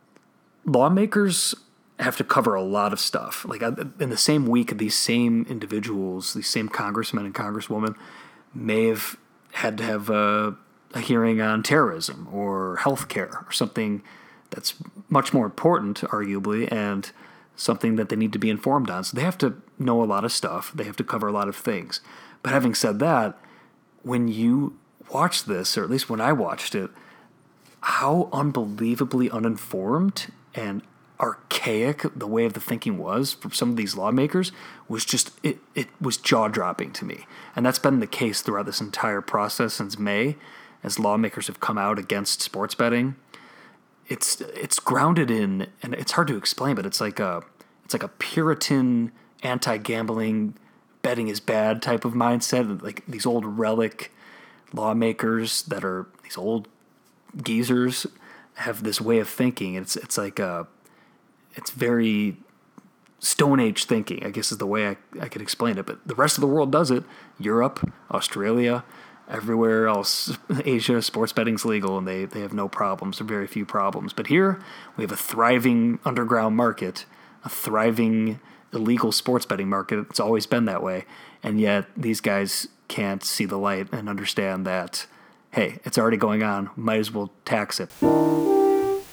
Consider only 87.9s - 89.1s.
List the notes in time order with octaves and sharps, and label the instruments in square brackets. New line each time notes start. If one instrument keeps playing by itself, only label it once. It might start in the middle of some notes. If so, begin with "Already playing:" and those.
[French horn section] D#3 [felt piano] D4 E4 A#4
[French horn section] G4